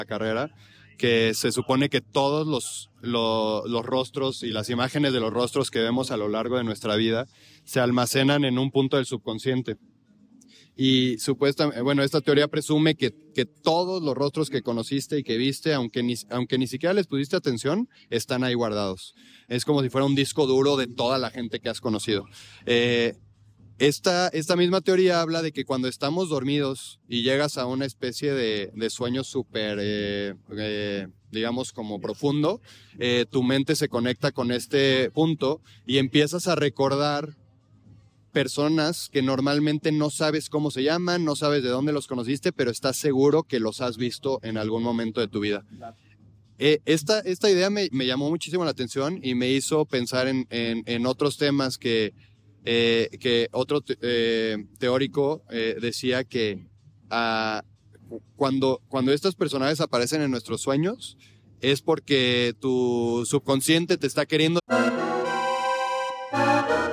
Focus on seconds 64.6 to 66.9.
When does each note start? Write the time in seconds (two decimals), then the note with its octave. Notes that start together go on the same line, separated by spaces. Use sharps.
64.70 A#2 A#3 B3 C5 E5 F6
64.96 E3 F#4
65.24 C5 G5 B5
66.33 A#2 C#4 D4 D5 G#5
66.68 E2 A#4 B4 D#5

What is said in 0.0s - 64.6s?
carrera, que se supone que todos los, lo- los rostros y las imágenes de los rostros que vemos a lo largo de nuestra vida se almacenan en un punto del subconsciente. Y supuestamente, bueno, esta teoría presume que, que todos los rostros que conociste y que viste, aunque ni, aunque ni siquiera les pusiste atención, están ahí guardados. Es como si fuera un disco duro de toda la gente que has conocido. Eh, esta, esta misma teoría habla de que cuando estamos dormidos y llegas a una especie de, de sueño súper, eh, eh, digamos, como profundo, eh, tu mente se conecta con este punto y empiezas a recordar personas que normalmente no sabes cómo se llaman, no sabes de dónde los conociste, pero estás seguro que los has visto en algún momento de tu vida. Esta, esta idea me, me llamó muchísimo la atención y me hizo pensar en, en, en otros temas que, eh, que otro eh, teórico eh, decía que ah, cuando, cuando estos personajes aparecen en nuestros sueños, es porque tu subconsciente te está queriendo